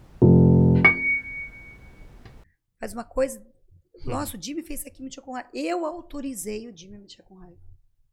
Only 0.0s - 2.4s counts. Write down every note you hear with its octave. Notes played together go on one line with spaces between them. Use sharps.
F1
C#7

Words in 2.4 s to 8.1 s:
Faz uma coisa. Nossa, o Jimmy fez isso aqui me deixou com raiva. Eu autorizei o Jimmy a me deixar com raiva.